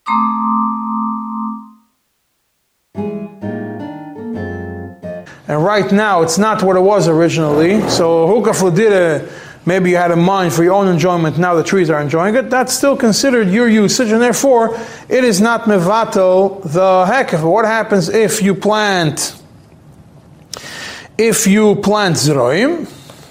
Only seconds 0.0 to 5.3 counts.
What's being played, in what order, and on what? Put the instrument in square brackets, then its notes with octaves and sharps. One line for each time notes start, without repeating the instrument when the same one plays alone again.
[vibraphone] A3 C4 A#5 C6 D6 D#6
[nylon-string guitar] E3 G3 G#3 G#4
A2 G3 G#3 A#3 D#4 F4
D#3 D4
A#3 A4
F#2 F3 G#3 C4 F4
F2 F3 D#5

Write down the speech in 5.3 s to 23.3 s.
and right now it's not what it was originally, so hukaf ladira, maybe you had a mind for your own enjoyment, now the trees are enjoying it, that's still considered your usage, and therefore it is not mevato the hekef. What happens if you plant if you plant zroim,